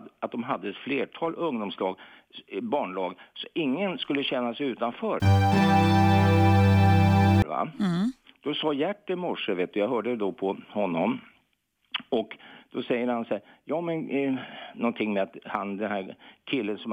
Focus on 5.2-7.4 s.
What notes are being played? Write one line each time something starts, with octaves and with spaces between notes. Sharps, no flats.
G2 G5
E3 G3 A5
G2 A5
E3 G3